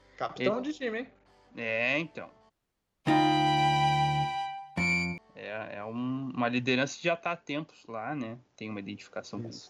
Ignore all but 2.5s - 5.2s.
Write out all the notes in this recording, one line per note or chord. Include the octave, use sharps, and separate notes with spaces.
D2 D#4 F4 G5 B5
F2 C#7 D7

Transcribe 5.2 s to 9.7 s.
É, é um- uma liderança que já está há tempos lá, né? Tem uma identificação Isso.